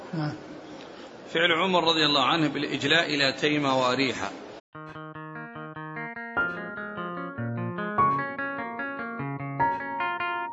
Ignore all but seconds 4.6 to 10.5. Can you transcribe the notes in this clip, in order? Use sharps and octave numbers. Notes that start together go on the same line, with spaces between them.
D#3
D#3
D#3
A#3
D#3
D#3
A#3
A#3
F3 F6
G#3
G#3
F3
C#4
A#2
F3
G#3
C#3 C#6
C#4
C#4
A#3
C#4
A#3
C#3
C#3
C#4 A#5
C#4
F4
F4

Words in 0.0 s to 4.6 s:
نعم. فعل عمر رضي الله عنه بالإجلاء إلى تيمة وأريحة.